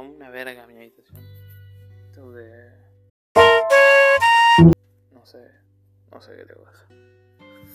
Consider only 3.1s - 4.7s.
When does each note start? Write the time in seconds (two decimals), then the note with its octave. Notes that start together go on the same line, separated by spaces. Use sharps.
3.36 A#4 E5 A5 C6
3.70 C#5
4.21 A#5
4.58 E2 F3